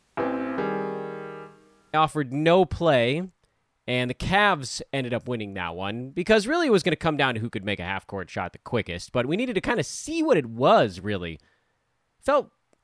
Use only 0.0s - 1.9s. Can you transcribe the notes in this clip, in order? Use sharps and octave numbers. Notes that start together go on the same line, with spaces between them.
A1 E3 C4
D#3 G3 G#4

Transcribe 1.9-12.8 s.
offered no play, and the Cavs ended up winning that one because really it was going to come down to who could make a half court shot the quickest. But we needed to kind of see what it was, really. Felt.